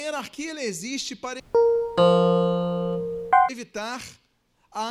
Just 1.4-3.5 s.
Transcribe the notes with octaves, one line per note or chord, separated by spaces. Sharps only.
A#4
F3
F#5 G5 C6